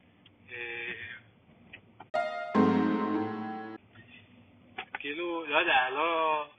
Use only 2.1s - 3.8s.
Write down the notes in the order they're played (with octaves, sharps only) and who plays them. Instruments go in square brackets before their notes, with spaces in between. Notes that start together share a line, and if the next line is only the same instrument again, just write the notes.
[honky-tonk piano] D#5 F5
G#2 F#3 G#3 A3 C4
A2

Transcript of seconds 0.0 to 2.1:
אה,